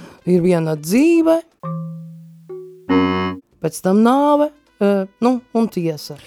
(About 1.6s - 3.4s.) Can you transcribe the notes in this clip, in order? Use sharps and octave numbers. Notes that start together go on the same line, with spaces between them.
E3 D6
F#4
F#2 C4 C#4 A#4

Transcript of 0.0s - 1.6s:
ir viena dzīve,